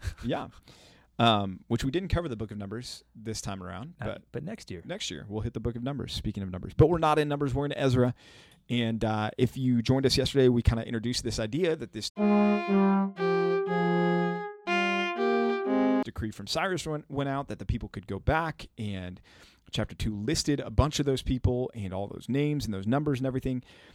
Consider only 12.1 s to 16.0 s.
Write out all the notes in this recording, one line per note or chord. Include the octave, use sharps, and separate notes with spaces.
G#3 F4
G3
F3 G4
F3 G#4
G3 F4
A#3 G4
G#3 C4